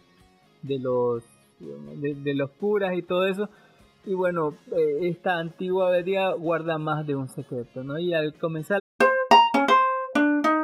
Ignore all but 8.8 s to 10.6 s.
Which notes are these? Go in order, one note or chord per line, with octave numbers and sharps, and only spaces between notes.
C5
A#5
C#4
C5
D4
D#4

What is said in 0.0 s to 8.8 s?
de los de los curas y todo eso. Y bueno eh, esta antigua abadía guarda más de un secreto no y al comenzar